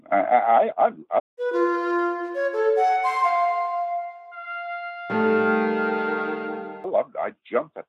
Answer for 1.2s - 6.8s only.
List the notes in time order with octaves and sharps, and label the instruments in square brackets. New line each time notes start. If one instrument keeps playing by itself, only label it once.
[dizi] B4
F4
C#5
A4
F#5
C6
F5
[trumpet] F5
[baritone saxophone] D#3 [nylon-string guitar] G3 A3